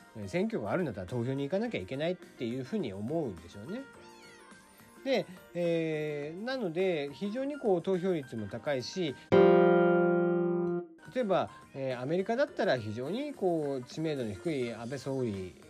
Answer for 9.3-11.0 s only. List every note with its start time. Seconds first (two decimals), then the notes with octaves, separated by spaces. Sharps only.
9.32 F3 G3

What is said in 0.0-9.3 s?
選挙があるんだったら投票に行かなきゃいけないっていうふうに思うんでしょうね。で、えー、なので非常にこう投票率も高いし